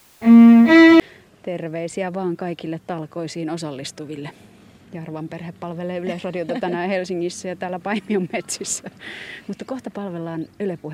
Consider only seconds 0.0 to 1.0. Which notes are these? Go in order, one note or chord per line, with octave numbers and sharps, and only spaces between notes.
A#3
E4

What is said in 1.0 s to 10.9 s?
terveisiä vaan kaikille talkoisiin osallistuville. Jarvan perhe palvelee Yleisradiota tänään Helsingissä ja täällä Paimion metsissä. Mutta kohta palvellaan Yle